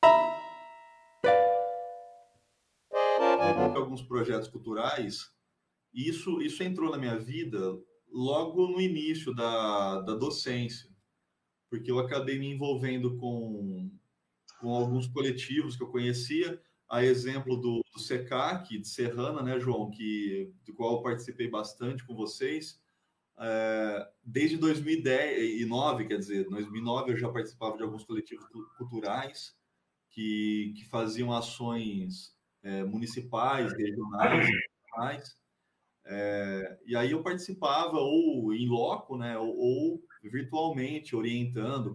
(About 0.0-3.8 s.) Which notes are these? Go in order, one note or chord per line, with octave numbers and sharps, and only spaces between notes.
E5 A#5 B5
B4 D5 F5
G#4 C5 D5 D#5
C#4 F4 A#4 C5 D5 A5
G2 E3 F4 D5 G#5
F#2 D3 F#3 B3 D4 F4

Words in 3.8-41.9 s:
alguns projetos culturais e isso, isso entrou na minha vida logo no início da, da docência, porque eu acabei me envolvendo com, com alguns coletivos que eu conhecia, a exemplo do, do SECAC, de Serrana, né, João, que, do qual eu participei bastante com vocês. É, desde 2009, quer dizer, 2009 eu já participava de alguns coletivos culturais que, que faziam ações é, municipais, regionais, regionais. É, e aí eu participava ou em loco, né, ou, ou virtualmente, orientando,